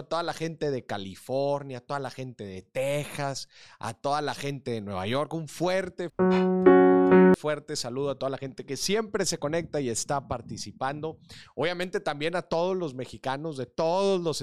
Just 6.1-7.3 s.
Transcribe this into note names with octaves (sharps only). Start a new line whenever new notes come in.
F#3
C#4 F#4
F#3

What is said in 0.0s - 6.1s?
a toda la gente de California, a toda la gente de Texas, a toda la gente de Nueva York. Un fuerte,